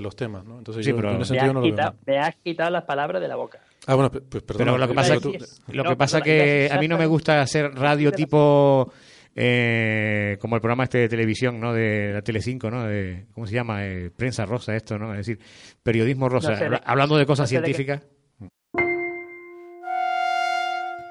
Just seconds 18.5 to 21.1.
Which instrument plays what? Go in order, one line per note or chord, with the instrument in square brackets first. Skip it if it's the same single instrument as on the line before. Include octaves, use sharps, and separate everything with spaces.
[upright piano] F4 C7
[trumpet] F5 [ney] F#5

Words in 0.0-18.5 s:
los temas, ¿no? Entonces yo en ese sentido no lo veo. Me has quitado las palabras de la boca. Ah, bueno, pues perdón. Pero lo que pasa, que, lo que, pasa que a mí no me gusta hacer radio tipo... Eh, como el programa este de televisión, ¿no? De la Telecinco, ¿no? De, ¿Cómo se llama? Eh, prensa rosa, esto, ¿no? Es decir, periodismo rosa. hablando de cosas científicas.